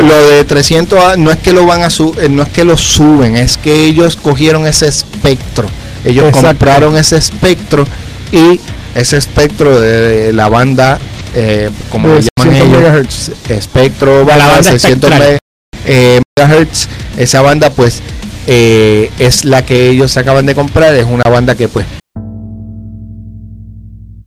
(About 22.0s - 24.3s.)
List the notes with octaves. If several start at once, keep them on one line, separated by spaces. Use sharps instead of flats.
A1 G2 A3